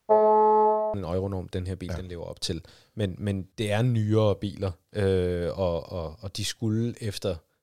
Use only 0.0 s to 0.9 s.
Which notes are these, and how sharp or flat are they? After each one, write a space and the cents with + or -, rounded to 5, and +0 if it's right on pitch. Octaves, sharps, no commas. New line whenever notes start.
A3 -45